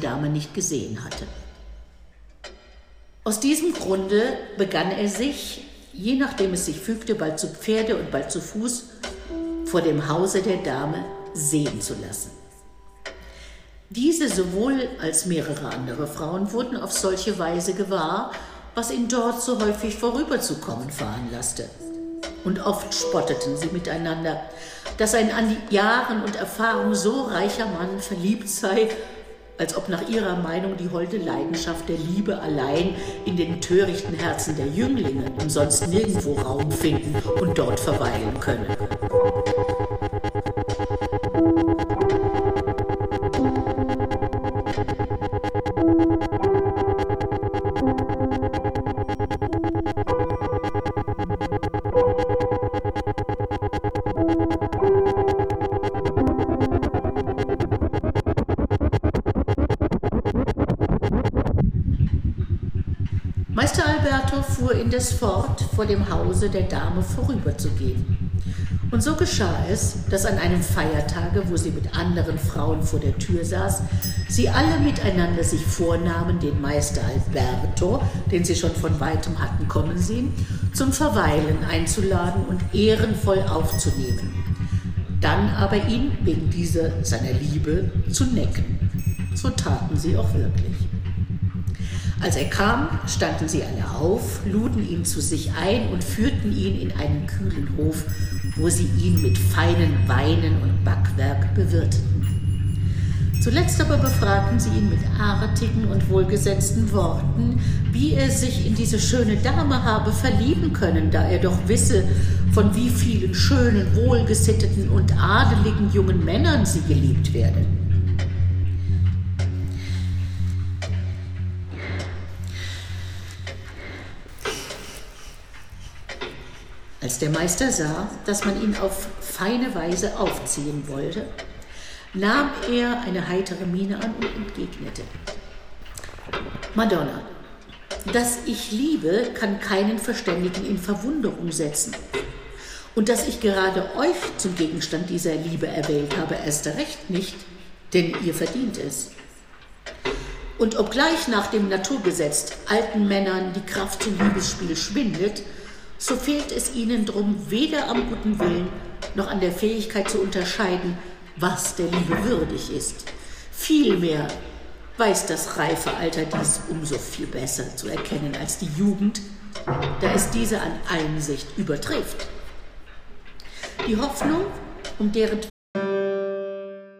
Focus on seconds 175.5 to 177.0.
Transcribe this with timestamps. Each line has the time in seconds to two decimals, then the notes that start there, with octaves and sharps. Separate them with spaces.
175.75 G3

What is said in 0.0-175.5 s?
Dame nicht gesehen hatte. Aus diesem Grunde begann er sich, je nachdem es sich fügte, bald zu Pferde und bald zu Fuß, vor dem Hause der Dame sehen zu lassen. Diese sowohl als mehrere andere Frauen wurden auf solche Weise gewahr, was ihn dort so häufig vorüberzukommen veranlasste. Und oft spotteten sie miteinander, dass ein an Jahren und Erfahrung so reicher Mann verliebt sei, als ob nach ihrer Meinung die holde Leidenschaft der Liebe allein in den törichten Herzen der Jünglinge und sonst nirgendwo Raum finden und dort verweilen könne. Meister Alberto fuhr indes fort, vor dem Hause der Dame vorüberzugehen. Und so geschah es, dass an einem Feiertage, wo sie mit anderen Frauen vor der Tür saß, sie alle miteinander sich vornahmen, den Meister Alberto, den sie schon von weitem hatten kommen sehen, zum Verweilen einzuladen und ehrenvoll aufzunehmen. Dann aber ihn wegen dieser seiner Liebe zu necken. So taten sie auch wirklich. Als er kam, standen sie alle auf, luden ihn zu sich ein und führten ihn in einen kühlen Hof, wo sie ihn mit feinen Weinen und Backwerk bewirteten. Zuletzt aber befragten sie ihn mit artigen und wohlgesetzten Worten, wie er sich in diese schöne Dame habe verlieben können, da er doch wisse, von wie vielen schönen, wohlgesitteten und adeligen jungen Männern sie geliebt werde. Als der Meister sah, dass man ihn auf feine Weise aufziehen wollte, nahm er eine heitere Miene an und entgegnete. Madonna, dass ich liebe, kann keinen Verständigen in Verwunderung setzen. Und dass ich gerade euch zum Gegenstand dieser Liebe erwählt habe, erst recht nicht, denn ihr verdient es. Und obgleich nach dem Naturgesetz alten Männern die Kraft zum Liebesspiel schwindet, so fehlt es ihnen drum weder am guten Willen noch an der Fähigkeit zu unterscheiden, was der Liebe würdig ist. Vielmehr weiß das reife Alter dies umso viel besser zu erkennen als die Jugend, da es diese an Einsicht übertrifft. Die Hoffnung, um deren